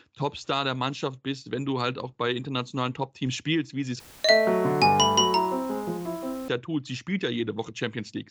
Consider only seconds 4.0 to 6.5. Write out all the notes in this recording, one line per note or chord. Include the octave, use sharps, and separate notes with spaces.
D#5
A3 E5
F#3
D3
G2 G#5
A3 B5
F#3 B5
E4 A#5
C4
G#3
F3
E4
C4